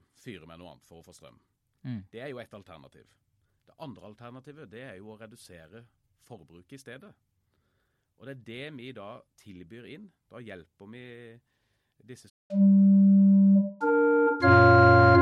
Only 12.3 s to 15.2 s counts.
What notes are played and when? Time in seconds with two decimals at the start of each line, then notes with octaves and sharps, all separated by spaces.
12.52 G3
13.82 D4 A#4
14.42 F#2 A#2 F4 C#5 F5 F6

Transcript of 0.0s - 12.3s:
fyre med noe annet for å få strøm. Mm. Det er jo et alternativ. Det andre alternativet det er jo å redusere forbruket i stedet. Og det er det vi da tilbyr inn. Da hjelper vi disse